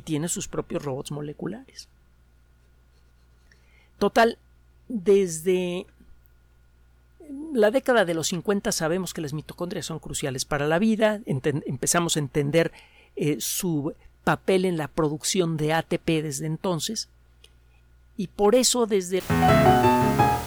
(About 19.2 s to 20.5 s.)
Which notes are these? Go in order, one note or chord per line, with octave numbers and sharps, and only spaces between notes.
E2
F#5
C#2 E5
B2 F#5
B2 A5
C#2
E1 G#5